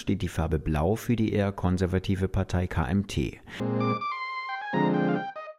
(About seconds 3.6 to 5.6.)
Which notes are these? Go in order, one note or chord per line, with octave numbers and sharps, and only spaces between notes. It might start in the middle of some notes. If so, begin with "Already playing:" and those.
Already playing: A#2 G#3 C4
D6
D6
C6
G5
G#5
D3 F3 G#3 C4 A#5
G5
F5
G5
D#5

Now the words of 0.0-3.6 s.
steht die Farbe Blau für die eher konservative Partei KMT,